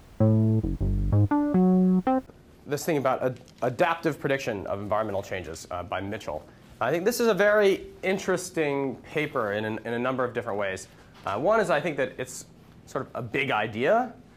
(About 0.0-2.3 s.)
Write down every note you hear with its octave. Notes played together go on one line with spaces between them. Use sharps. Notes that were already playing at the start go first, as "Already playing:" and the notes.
A2
F#1
G1
G#2
D4
F#3
C4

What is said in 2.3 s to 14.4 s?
this thing about ad adaptive prediction of environmental changes by Mitchell. I think this is a very interesting paper in, in a number of different ways. Uh, one is I think that it's sort of a big idea